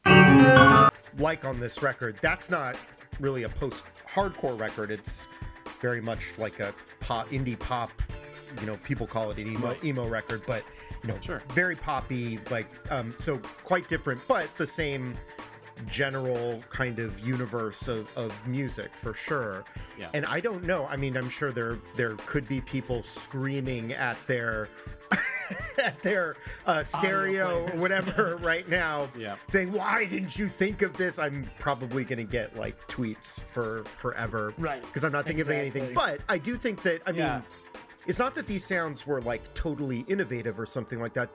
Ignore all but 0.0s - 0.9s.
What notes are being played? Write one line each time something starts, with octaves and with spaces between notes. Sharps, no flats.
D3 F#3 F#4 G4
C#3
C4
C#3 C#6 F#6
D3 A3 A5 D#6 E6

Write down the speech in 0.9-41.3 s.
like on this record. That's not really a post hardcore record. It's very much like a pop indie pop. You know, people call it an emo Right. emo record, but you know, Sure. very poppy. Like, um, so quite different, but the same general kind of universe of, of music for sure. Yeah. And I don't know. I mean, I'm sure there there could be people screaming at their at their uh, stereo or whatever right now, Yeah. saying, "Why didn't you think of this?" I'm probably going to get like tweets for forever, Right. Because I'm not thinking of anything. But I do think that I mean. Yeah. It's not that these sounds were like totally innovative or something like that.